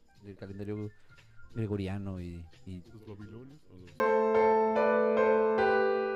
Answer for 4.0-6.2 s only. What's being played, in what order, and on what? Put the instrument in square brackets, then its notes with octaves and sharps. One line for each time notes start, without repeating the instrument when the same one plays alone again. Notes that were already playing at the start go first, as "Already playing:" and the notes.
Already playing: [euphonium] A3 [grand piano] A4 C5
[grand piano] A4 C5
B4 D5
A4 C5
G4 B4